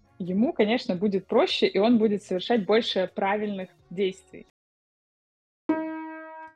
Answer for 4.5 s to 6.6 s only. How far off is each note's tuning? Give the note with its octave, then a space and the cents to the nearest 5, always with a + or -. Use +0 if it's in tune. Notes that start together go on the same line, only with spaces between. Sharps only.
D#4 +35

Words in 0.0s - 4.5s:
ему, конечно, будет проще, и он будет совершать больше правильных действий.